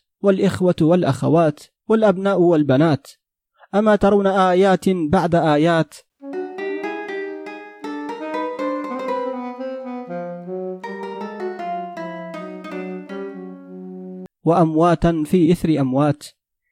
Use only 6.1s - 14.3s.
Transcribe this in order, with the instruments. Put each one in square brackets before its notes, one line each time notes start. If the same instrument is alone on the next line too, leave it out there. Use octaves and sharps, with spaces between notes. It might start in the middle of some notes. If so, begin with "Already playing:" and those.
[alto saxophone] C#4
[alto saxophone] D4 [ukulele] F#4
[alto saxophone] D#4 [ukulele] G4
[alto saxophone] D4
D#4
[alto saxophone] E4 [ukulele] G#4
[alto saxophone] D#4 [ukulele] G4
[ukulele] G#4
[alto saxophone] D4 [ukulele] A4
[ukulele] A#4
[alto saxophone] D#4
[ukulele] B4
[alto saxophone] D4 [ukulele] C5
[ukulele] C5
[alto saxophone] B3
[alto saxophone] C4 [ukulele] C5
[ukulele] B4
[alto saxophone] C4
B3
C4
B3
F3
F#3
[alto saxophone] G3 [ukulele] A#4
[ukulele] A#4
[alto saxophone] G3
[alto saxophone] G#3 [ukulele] A4
[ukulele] F#4
[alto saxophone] F#3 [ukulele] F4
[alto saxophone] F3 [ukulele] E4
[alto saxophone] F#3 [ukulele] D#4
[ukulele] D#4
[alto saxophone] F#3 [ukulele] D4
[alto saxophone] G3 [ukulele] C#4
[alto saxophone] F#3
F#3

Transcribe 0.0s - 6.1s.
والإخوة والأخوات والأبناء والبنات أما ترون آيات بعد آيات